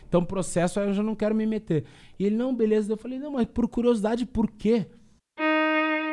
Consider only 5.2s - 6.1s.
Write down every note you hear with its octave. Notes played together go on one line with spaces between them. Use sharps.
D#4